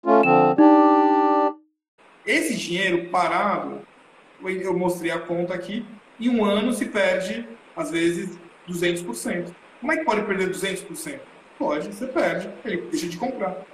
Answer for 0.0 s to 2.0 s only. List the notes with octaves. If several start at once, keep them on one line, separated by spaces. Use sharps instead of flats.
A3 C#4 F4
D3 F3 C4 E7
D4 D#4 G4 D5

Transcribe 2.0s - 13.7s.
Esse dinheiro parado, eu mostrei a conta aqui, em um ano se perde, às vezes, 200%. Como é que pode perder 200%? Pode, você perde, ele deixa de comprar.